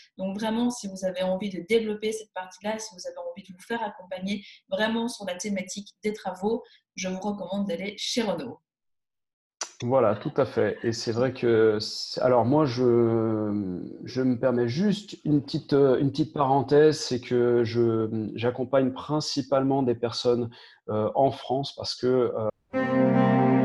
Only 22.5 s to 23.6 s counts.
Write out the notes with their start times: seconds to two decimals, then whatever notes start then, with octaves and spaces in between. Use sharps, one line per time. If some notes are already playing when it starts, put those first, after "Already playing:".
22.74 C3 G3 A#3 C4
23.14 C4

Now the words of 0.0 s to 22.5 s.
Donc vraiment, si vous avez envie de développer cette partie-là, si vous avez envie de vous faire accompagner vraiment sur la thématique des travaux, je vous recommande d'aller chez Renault. Voilà, tout à fait. Et c'est vrai que, alors moi, je, je me permets juste une petite, une petite parenthèse, c'est que je, j'accompagne principalement des personnes en France parce que